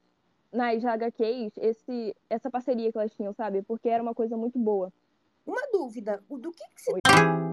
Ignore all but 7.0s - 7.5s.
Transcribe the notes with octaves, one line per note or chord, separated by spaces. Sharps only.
E3 C4 G4 G#4